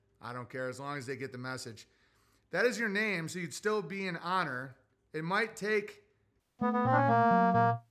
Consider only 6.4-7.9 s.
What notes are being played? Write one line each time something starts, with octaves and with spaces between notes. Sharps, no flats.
A3 B3
B3
A#2 C4
D4
C#4
A3 A#3
F#3
A#2 A#3